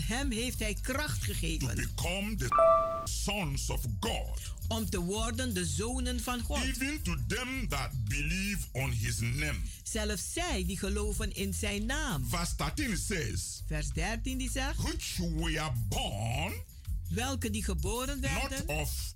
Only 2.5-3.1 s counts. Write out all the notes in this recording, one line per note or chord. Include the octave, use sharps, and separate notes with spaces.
E5 D6 E6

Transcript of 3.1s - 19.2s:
sons of God. Om te worden de zonen van God. Even to them that believe on his name. Zelfs zij die geloven in zijn naam. Verse 13 says, Vers 13 die zegt, Which were born welke die geboren not werden, of